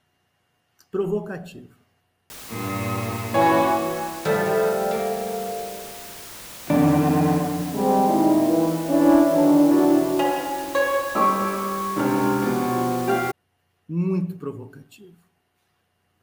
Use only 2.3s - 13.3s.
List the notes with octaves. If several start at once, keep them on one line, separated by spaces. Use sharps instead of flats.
G2 A#2
E3 C#4 F#4 C#5 G#5
F3 G3 A3 E4 F4
G3
A#3
F2 D3 D#3 D4
G3 G#3 C4
A#2 D#3 A#3 D#4 E4
E3
C#4 D4 E4
D#3 E3 F#3 D4
C3 F3 D4 E4 F#4
C#4
C#5
G3 C#5 D6 E6
C#2 C3 D4 G4 F6
B2 F3 F#4
G4 F5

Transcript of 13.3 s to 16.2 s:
Muito provocativo.